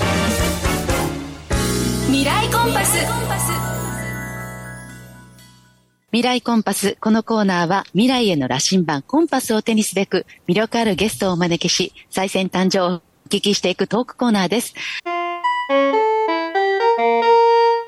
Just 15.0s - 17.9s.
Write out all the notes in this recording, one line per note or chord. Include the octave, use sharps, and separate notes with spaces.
F4
B5
C#4
A4
E4
G4
A#4
A#3
A#4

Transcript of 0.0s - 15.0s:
未来コンパス。未来コンパス。このコーナーは未来への羅針盤コンパスを手にすべく魅力あるゲストをお招きし、最先端情報聞きしていくトークコーナーです。